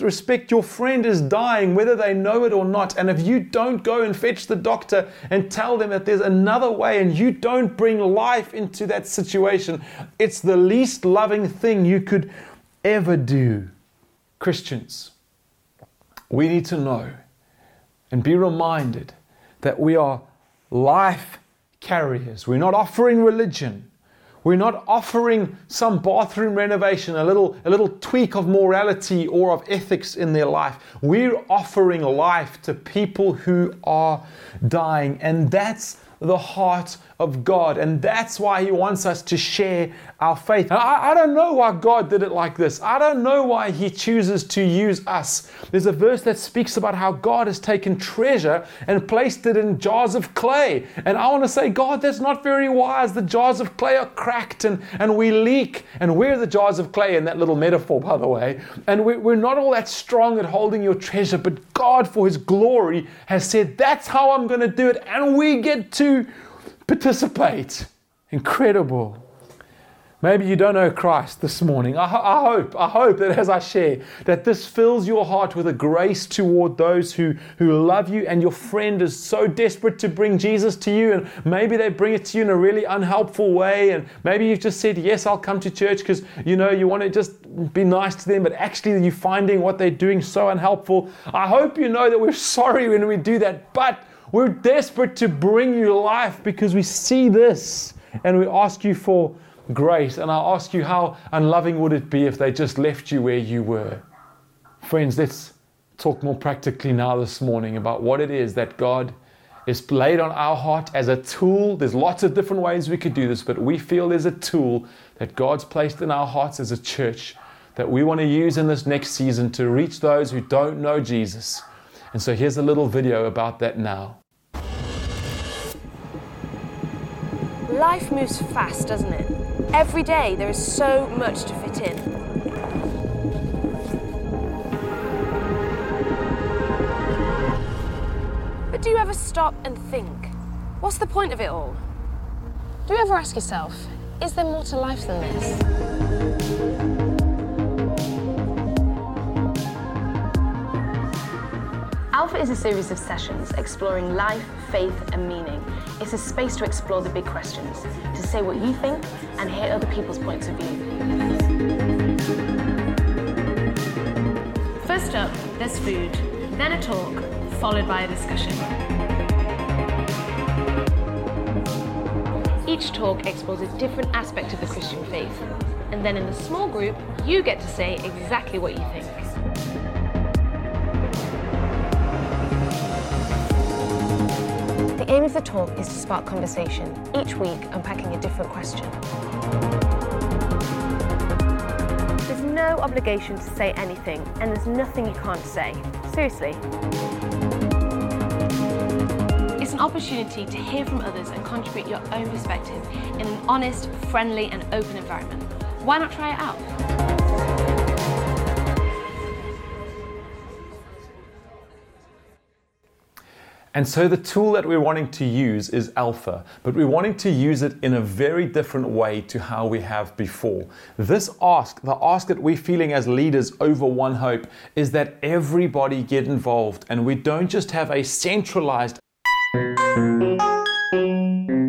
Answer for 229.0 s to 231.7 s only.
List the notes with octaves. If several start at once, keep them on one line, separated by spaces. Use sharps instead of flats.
B5
B2
C5
A#2
F#3
G#4
G#6
F#3
C3